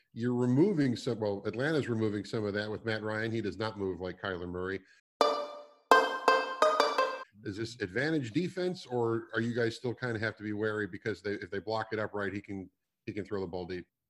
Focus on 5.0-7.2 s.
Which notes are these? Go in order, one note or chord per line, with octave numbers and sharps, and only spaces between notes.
D5
C5
C5
D#5
D5
C5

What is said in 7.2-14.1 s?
Is this advantage defense, or are you guys still kind of have to be wary because they, if they block it up right, he can he can throw the ball deep.